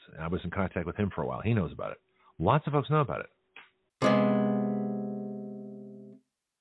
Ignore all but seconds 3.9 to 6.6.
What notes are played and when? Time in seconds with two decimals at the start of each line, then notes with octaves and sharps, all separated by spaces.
4.02 C3 G#3 B3